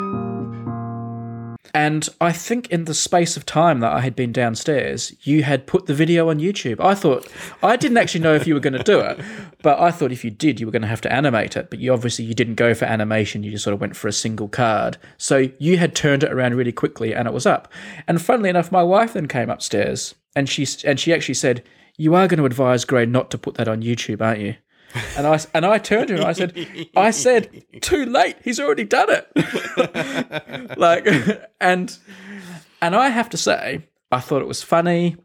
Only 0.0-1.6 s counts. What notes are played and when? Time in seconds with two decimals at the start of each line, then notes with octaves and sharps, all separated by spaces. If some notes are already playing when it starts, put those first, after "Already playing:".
Already playing: G3 D#6
0.13 A#2
0.40 A#2
0.66 A#2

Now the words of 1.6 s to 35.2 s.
and I think in the space of time that I had been downstairs, you had put the video on YouTube. I thought I didn't actually know if you were going to do it, but I thought if you did, you were going to have to animate it. But you obviously you didn't go for animation. You just sort of went for a single card. So you had turned it around really quickly, and it was up. And funnily enough, my wife then came upstairs, and she and she actually said, "You are going to advise Grey not to put that on YouTube, aren't you?" And I and I turned to him. I said, I said, too late. He's already done it. like, and and I have to say, I thought it was funny.